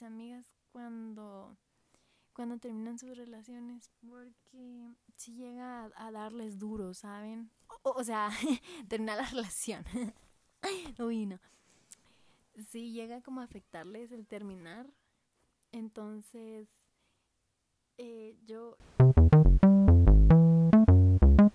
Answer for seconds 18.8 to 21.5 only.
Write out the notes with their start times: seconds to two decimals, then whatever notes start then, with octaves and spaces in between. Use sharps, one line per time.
19.00 C3
19.17 E2
19.33 D#3
19.45 F#1
19.63 G3
19.88 F2
20.07 G#1
20.30 E3
20.73 A3
20.88 F#2
21.22 C#2
21.39 G#3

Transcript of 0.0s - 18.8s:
amigas cuando cuando terminan sus relaciones porque si llega a, darles duro, ¿saben? O, sea, terminar la relación. Uy, no. Si llega como a afectarles el terminar, entonces eh, yo,